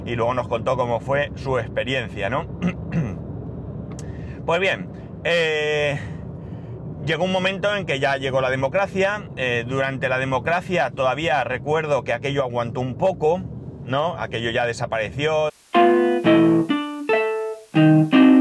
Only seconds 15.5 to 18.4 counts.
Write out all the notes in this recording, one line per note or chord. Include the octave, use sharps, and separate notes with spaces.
A3 B3 F4 F5 C6
E2 B2 E3 A3 E4 D#5
D4
A4 E5
C2 D#3 D#4
C4 D4 D#4 F#4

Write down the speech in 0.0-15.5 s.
y luego nos contó cómo fue su experiencia, ¿no? pues bien, eh, Llegó un momento en que ya llegó la democracia. Eh, durante la democracia todavía recuerdo que aquello aguantó un poco, ¿no? Aquello ya desapareció,